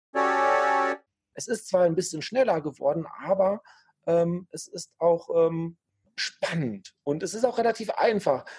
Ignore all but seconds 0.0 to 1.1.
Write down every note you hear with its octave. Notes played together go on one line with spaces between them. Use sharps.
C#4 F#4 G4 A4 C#5 D5